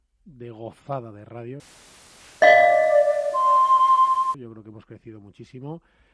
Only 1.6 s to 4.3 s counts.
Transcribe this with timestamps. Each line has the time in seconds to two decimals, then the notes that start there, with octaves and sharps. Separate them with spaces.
2.42 D5 D#5 F5
3.34 C6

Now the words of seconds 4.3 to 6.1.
Yo creo que hemos crecido muchísimo.